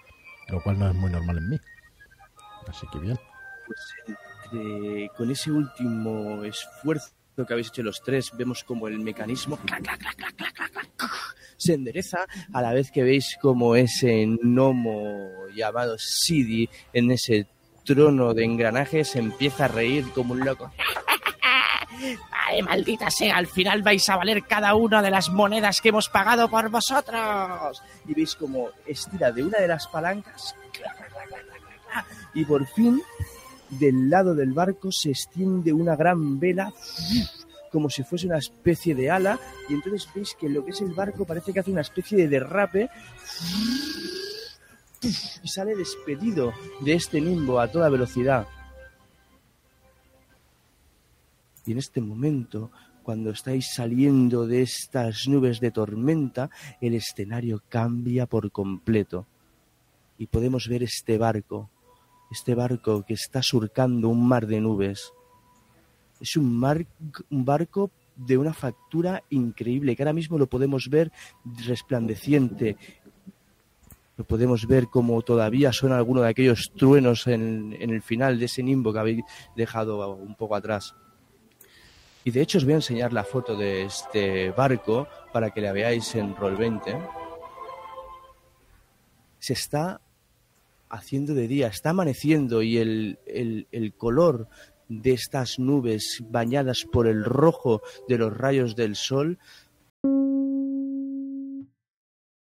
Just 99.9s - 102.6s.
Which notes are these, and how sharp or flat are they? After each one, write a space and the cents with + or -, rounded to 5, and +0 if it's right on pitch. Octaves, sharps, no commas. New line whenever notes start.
C#4 -30